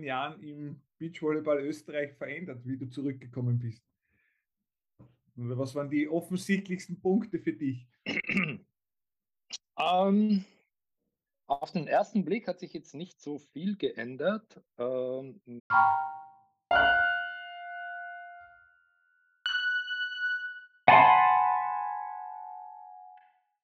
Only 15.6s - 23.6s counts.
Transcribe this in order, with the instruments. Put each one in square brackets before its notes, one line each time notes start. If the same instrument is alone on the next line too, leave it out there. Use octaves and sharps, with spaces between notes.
[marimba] G5 A#5 B5 C#6 F6
[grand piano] F5 F6 F#6
[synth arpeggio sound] F#6
[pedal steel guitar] F#5 G#5 A5 B5 C6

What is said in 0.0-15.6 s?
Jahren im Beachvolleyball Österreich verändert, wie du zurückgekommen bist? Was waren die offensichtlichsten Punkte für dich? Ähm, auf den ersten Blick hat sich jetzt nicht so viel geändert. Ähm,